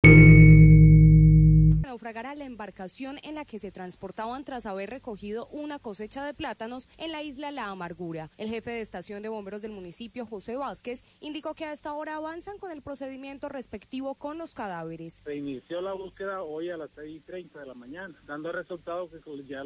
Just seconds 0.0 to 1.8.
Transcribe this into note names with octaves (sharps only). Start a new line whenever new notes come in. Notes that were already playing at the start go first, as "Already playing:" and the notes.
A1 D#3 C#7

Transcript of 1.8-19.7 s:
naufragara la embarcación en la que se transportaban tras haber recogido una cosecha de plátanos en la isla La Amargura. El jefe de estación de bomberos del municipio, José Vázquez, indicó que a esta hora avanzan con el procedimiento respectivo con los cadáveres. Se inició la búsqueda hoy a las 6.30 de la mañana, dando resultado que ya